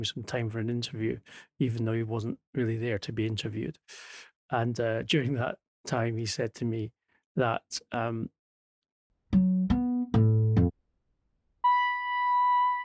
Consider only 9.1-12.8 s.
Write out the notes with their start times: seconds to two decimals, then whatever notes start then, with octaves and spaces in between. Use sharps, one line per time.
9.33 F#3
9.70 B3
10.14 A2
10.57 F2
11.64 B5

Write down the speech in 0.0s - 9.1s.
me some time for an interview, even though he wasn't really there to be interviewed. And uh, during that time, he said to me that um,